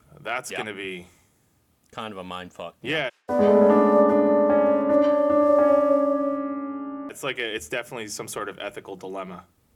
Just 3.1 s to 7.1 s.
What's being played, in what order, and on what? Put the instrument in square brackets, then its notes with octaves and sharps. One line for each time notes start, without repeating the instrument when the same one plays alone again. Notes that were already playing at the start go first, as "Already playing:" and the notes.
[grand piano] B3 [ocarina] D5
[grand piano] G#3
A3
B3
C#4
D4
[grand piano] D4 [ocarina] D5
[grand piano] C#4
[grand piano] D4 [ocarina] D5
[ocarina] C#5
[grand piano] D4
C#4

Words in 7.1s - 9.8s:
It's like a, it's definitely some sort of ethical dilemma.